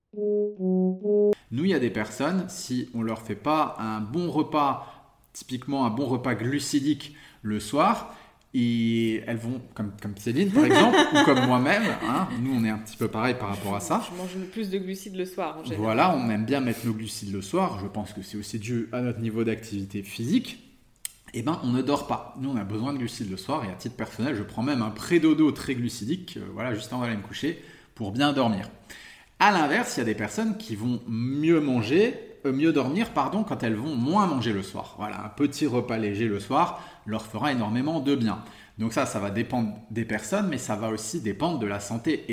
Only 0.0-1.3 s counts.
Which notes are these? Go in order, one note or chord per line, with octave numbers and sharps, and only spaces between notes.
G#3
F#3
G#3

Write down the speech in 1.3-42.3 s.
Nous, il y a des personnes, si on leur fait pas un bon repas, typiquement un bon repas glucidique le soir, et elles vont, comme, comme Céline par exemple, ou comme moi-même, hein, nous on est un petit peu pareil par rapport à ça. Je mange plus de glucides le soir en général. Voilà, on aime bien mettre nos glucides le soir. Je pense que c'est aussi dû à notre niveau d'activité physique eh ben, on ne dort pas. Nous, on a besoin de glucides le soir et à titre personnel, je prends même un pré-dodo très glucidique, euh, voilà, juste avant d'aller me coucher, pour bien dormir. À l'inverse, il y a des personnes qui vont mieux manger, euh, mieux dormir, pardon, quand elles vont moins manger le soir. Voilà, un petit repas léger le soir leur fera énormément de bien. Donc ça, ça va dépendre des personnes, mais ça va aussi dépendre de la santé